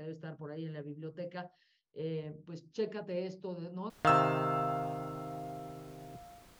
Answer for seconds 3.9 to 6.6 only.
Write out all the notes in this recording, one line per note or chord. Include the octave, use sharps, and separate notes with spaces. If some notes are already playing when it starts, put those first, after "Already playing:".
C3 D#3 F5 E6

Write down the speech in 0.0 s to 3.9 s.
debe estar por ahí en la biblioteca, eh, pues chécate esto, de, ¿no?